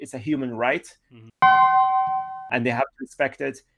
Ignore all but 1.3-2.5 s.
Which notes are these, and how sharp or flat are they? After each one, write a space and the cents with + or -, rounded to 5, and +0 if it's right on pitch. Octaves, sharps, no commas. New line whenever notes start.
G5 -45 C6 +0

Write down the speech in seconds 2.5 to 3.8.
and they have to respect it.